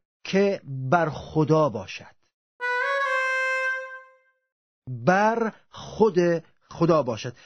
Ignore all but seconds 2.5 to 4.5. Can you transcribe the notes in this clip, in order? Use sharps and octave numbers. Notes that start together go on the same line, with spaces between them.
B4
C#5
C#5
C5